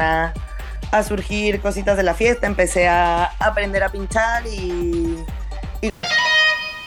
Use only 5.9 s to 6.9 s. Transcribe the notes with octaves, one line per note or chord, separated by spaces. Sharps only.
F5
D#5
B5
D#5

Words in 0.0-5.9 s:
a, a surgir cositas de la fiesta, empecé a aprender a pinchar y y